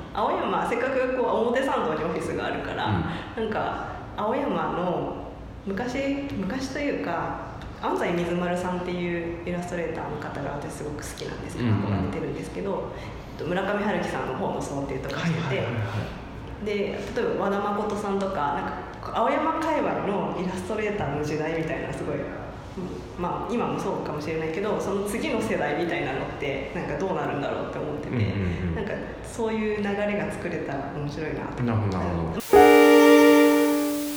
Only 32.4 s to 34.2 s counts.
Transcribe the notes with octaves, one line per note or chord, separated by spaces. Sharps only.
D4 G#4 A#4 F#5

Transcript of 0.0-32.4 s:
青山せっかくこう表参道にオフィスがあるから、なんか青山の昔昔というか安西水丸さんっていうイラストレーターの方が私すごく好きなんですけど、憧れてるんですけどえっと村上春樹さんの方の層っていうとこしてて、で例えば和田誠さんとかなんか青山界隈のイラストレーターの時代みたいなすごい、うんまあ今もそうかもしれないけどその次の世代みたいなのってなんかどうなるんだろうって思ってて、うんうんうんなんかそういう流れが作れたら面白いなとなるほどなるほど。